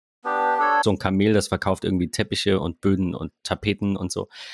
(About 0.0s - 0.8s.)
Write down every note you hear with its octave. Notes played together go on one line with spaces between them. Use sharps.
B3 D4 G4
D4 A4 C#5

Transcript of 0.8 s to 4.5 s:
so ein Kamel, das verkauft irgendwie Teppiche und Böden und Tapeten und so.